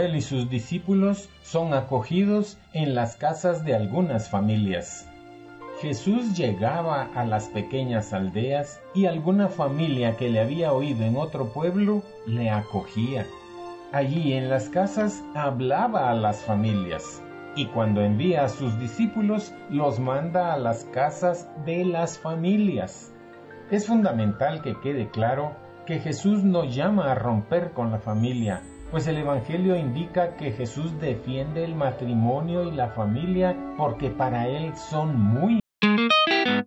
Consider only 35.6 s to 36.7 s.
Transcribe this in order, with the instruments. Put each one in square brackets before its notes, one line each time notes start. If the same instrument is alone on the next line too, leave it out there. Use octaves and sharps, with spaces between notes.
[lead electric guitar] G#3
A#3
D#5
E4 G4
G#2 B3